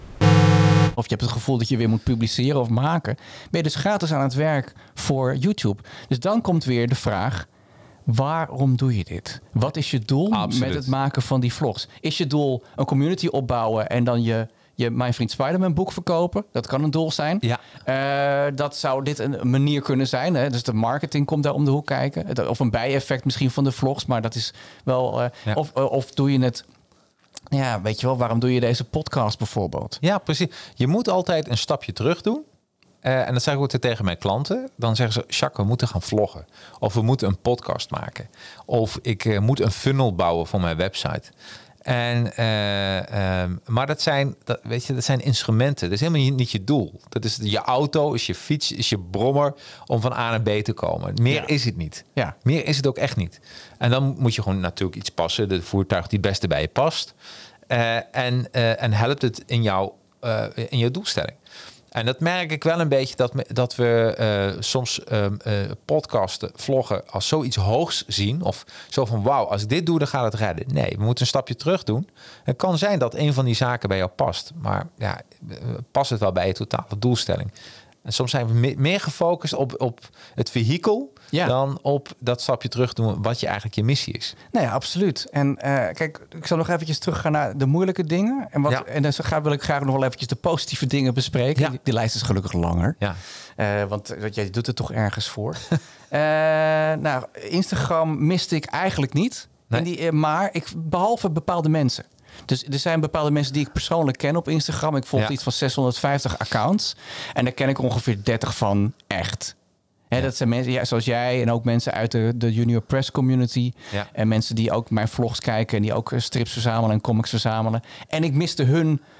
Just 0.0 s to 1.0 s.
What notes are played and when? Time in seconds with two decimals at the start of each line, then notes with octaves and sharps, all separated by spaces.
0.21 G#2 D3 E3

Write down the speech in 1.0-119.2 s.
Of je hebt het gevoel dat je weer moet publiceren of maken. Ben je dus gratis aan het werk voor YouTube. Dus dan komt weer de vraag. Waarom doe je dit? Wat is je doel Absoluut. met het maken van die vlogs? Is je doel een community opbouwen en dan je, je Mijn Vriend Spider-Man boek verkopen? Dat kan een doel zijn. Ja. Eh, dat zou dit een manier kunnen zijn. Hè? Dus de marketing komt daar om de hoek kijken. Of een bijeffect misschien van de vlogs. Maar dat is wel... eh, Ja. of, eh, of doe je het... Ja, weet je wel, waarom doe je deze podcast bijvoorbeeld? Ja, precies. Je moet altijd een stapje terug doen. Eh, en dat zeg ik ook tegen mijn klanten. Dan zeggen ze, Jacques, we moeten gaan vloggen. Of we moeten een podcast maken. Of ik eh, moet een funnel bouwen voor mijn website. En, eh, ehm, maar dat zijn, dat, weet je, dat zijn instrumenten. Dat is helemaal niet, je doel. Dat is je auto, is je fiets, is je brommer om van A naar B te komen. Meer Ja. is het niet. Ja. Meer is het ook echt niet. En dan moet je gewoon natuurlijk iets passen. De voertuig die het beste bij je past. Eh, en, eh, en helpt het in, jou, eh, in je doelstelling. En dat merk ik wel een beetje dat, dat we eh, soms ehm, eh, podcasten, vloggen als zoiets hoogs zien. Of zo van wauw, als ik dit doe, dan gaat het redden. Nee, we moeten een stapje terug doen. Het kan zijn dat een van die zaken bij jou past. Maar ja, eh, past het wel bij je totale doelstelling? En soms zijn we me- meer gefocust op, op het vehikel Ja. dan op dat stapje terug doen wat je eigenlijk je missie is. Nou ja, absoluut. En eh, kijk, ik zal nog eventjes teruggaan naar de moeilijke dingen. En, wat, Ja. en dan ga, wil ik graag nog wel eventjes de positieve dingen bespreken. Ja. Die, die lijst is gelukkig langer. Ja, Eh, want eh, jij doet het toch ergens voor. Eh, nou, Instagram miste ik eigenlijk niet. Nee. En die, maar ik, behalve bepaalde mensen. Dus er zijn bepaalde mensen die ik persoonlijk ken op Instagram. Ik volg Ja. iets van 650 accounts. En daar ken ik ongeveer 30 van echt. Hè, Dat zijn mensen ja, zoals jij en ook mensen uit de, de junior press community. Ja. En mensen die ook mijn vlogs kijken en die ook strips verzamelen en comics verzamelen. En ik miste hun,